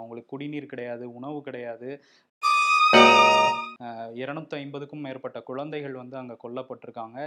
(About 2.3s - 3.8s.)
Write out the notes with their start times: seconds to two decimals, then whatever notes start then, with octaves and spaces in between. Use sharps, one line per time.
2.43 D6 D#6
2.93 C#2 A#3 F#4 D5 F#5 A#5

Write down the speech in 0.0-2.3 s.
அவங்களுக்கு குடிநீர் கிடையாது உணவு கிடையாது.